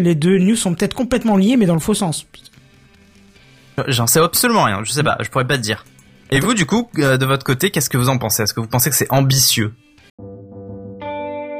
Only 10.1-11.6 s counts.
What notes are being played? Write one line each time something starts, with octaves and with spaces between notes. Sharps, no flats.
G2
G2
G2
G2
G2
G2 D4
B3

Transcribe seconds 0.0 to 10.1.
Les deux news sont peut-être complètement liés, mais dans le faux sens. J'en sais absolument rien. Je sais pas, je pourrais pas te dire. Et vous, du coup, de votre côté, qu'est-ce que vous en pensez? Est-ce que vous pensez que c'est ambitieux?